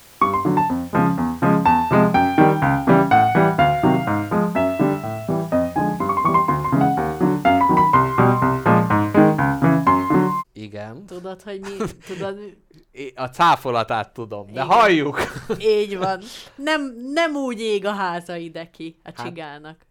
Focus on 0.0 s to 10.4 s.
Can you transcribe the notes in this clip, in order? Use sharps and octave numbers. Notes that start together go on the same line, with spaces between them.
G2 C#6
C6
D3 F#3
A5
F2
C#3 F3 G#3
E2
C#3 F3 G#3
E2 A5
C3 F3 G#3
F#2 G5
D#3 G3
C#2
C#3 E3 G3
A2 F#5
E3 G3
D2 F5
C3 D#3 F#3
G#2
F3 G#3
F#2 E5
D3 G3
A2
E3 G3
F2 D#5
D3 F3 G#3 G#5
G2 C6
C#6
C6
E3 G3 C#6
C6
D2 C6
C6
C#3 E3 G#3
F#5
D#2
D3 F#3
F#2 F5
B5
D#3 F#3
B5
C2 C6
B2 G3
C2
A#2 F3 G#3
G#2
D#3 G#3
C#2
C#3 E3
F#2 C6
D3 F#3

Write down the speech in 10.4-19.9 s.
Igen. Tudod, hogy mi? Tudod, A cáfolatát tudom, de Igen. halljuk. így van. Nem, nem úgy ég a háza ide ki Hát- a csigának.